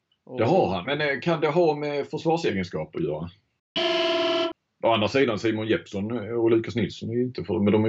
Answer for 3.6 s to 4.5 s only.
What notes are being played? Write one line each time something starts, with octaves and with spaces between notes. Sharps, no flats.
E4 F4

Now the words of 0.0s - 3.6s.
Och, Det har han, men eh, kan det ha med försvarsegenskaper att göra?